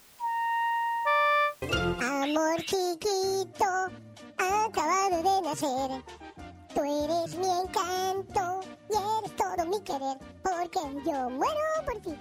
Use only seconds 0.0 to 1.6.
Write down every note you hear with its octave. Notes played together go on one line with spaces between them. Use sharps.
A#5
D5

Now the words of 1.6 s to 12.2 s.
Amor chiquito, acabado de nacer. Tú eres mi encanto y eres todo mi querer, porque yo muero por ti.